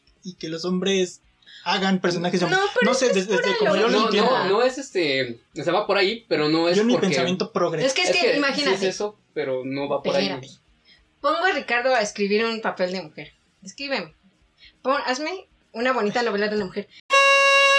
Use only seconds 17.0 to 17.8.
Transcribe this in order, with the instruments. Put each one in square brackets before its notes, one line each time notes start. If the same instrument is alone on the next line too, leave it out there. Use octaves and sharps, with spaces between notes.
[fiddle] C#5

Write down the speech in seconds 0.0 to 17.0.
y que los hombres hagan personajes No, pero No sé, es que es desde, como yo lo no, entiendo. no, no es este. O sea, va por ahí, pero no es. yo mi porque- pensamiento progreso. Es que es que, imagínate. Sí es eso, pero no va por ahí. Pongo a Ricardo a escribir un papel de mujer. Escríbeme. Pon, hazme una bonita novela de una mujer.